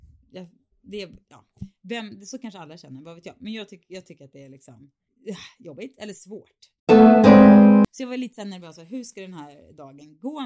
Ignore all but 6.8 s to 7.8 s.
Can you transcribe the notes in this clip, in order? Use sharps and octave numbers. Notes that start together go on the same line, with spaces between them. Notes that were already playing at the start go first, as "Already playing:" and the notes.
A3 B3 A4 E5
G#3 C4 B4 D5